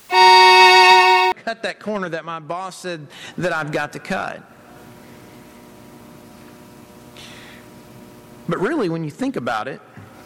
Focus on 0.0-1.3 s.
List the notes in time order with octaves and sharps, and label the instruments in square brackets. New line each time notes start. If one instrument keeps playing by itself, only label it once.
[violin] F#4 A#5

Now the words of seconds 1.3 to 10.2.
to cut that corner that my boss said that I've got to cut. But really, when you think about it,